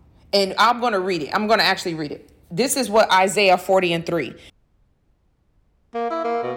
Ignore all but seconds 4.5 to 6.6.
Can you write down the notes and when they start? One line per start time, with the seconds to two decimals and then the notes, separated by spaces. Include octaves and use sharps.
5.95 A#3
6.10 E4
6.24 A#3
6.43 B2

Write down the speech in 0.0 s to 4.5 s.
And I'm going to read it. I'm going to actually read it this is what Isaiah 40 and 3.